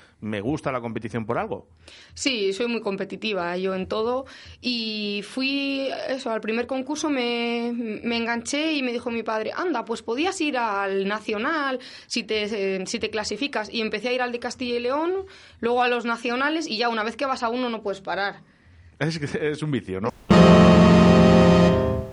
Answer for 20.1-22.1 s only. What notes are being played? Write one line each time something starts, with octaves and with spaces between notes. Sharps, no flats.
D1 E2 G#2 C3 F3 G3 A3 D#5